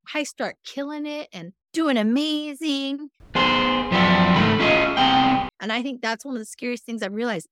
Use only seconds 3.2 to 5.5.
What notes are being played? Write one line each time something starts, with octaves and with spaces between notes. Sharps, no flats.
B3 G#4 C5
F#2 F3 G3 B3 E4
C#2 G#2 D#3 A3 B5
C#4 E4 F4 G#4 D5 D#5
C2 C3 B3 G#4 G5